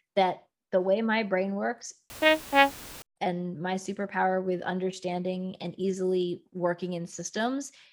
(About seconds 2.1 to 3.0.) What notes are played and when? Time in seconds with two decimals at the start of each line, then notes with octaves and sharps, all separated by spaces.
2.22 D#4
2.53 C#4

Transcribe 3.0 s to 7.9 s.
and my superpower with understanding and easily working in systems